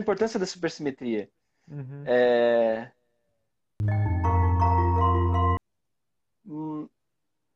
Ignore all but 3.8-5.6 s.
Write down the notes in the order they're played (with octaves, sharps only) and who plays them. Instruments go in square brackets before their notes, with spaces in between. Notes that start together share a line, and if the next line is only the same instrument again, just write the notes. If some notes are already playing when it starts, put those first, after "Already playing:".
Already playing: [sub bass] G#2
[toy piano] D#5 G5
[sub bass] F2 [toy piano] D#4
[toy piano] A#4 F5 A#5 C#6
D#4
A#4 F5 A#5 C#6
F4
A#4 F5 C6
F4
A#4 F5 C6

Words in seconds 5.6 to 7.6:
hum,